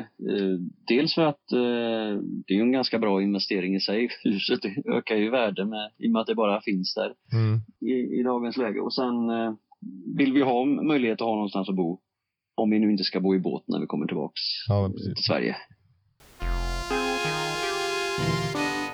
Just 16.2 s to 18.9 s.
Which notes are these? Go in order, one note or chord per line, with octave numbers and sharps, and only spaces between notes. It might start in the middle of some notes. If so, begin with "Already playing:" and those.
F1 F4
C4 G#4 G5 G#5
D#3
G4
D2 A#2 E3 A#3 C6
B3 D4 A4 D#5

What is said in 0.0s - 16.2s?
Eh, dels för att eh, det är en ganska bra investering i sig. Huset ökar ju värde med, i och med att det bara finns där mm. i, i, dagens läge. Och sen vill vi ha möjlighet att ha någonstans att bo. Om vi nu inte ska bo i båt när vi kommer tillbaks ja, till Sverige.